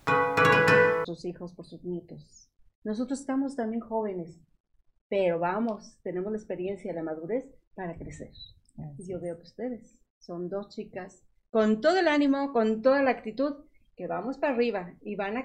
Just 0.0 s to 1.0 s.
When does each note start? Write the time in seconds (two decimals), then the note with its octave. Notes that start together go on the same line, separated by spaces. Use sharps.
0.07 C#3 B4
0.37 E3 B4
0.45 C#5
0.52 B4
0.68 A3 B4